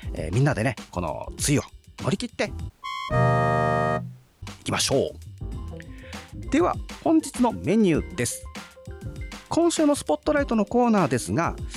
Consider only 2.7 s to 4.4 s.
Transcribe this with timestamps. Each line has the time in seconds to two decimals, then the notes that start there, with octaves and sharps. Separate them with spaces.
2.84 C6 C#6
3.11 D#2 B2 F3 A#3 D#5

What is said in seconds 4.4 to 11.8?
いきましょう。では、本日のメニューです。今週のスポットライトのコーナーですが、